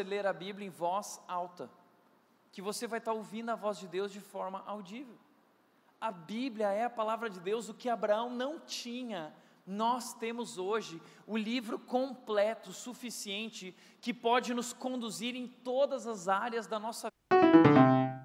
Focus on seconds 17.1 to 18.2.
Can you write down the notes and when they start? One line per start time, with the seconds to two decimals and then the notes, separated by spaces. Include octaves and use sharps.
17.31 F#4
17.42 E4
17.53 E3
17.65 D3
17.76 C3